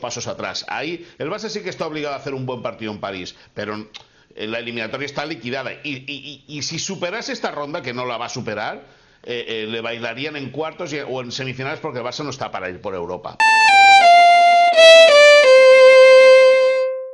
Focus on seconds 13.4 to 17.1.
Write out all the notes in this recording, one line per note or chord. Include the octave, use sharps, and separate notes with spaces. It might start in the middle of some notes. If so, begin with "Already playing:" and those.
Already playing: A5
G5
F5
E5
D5
C5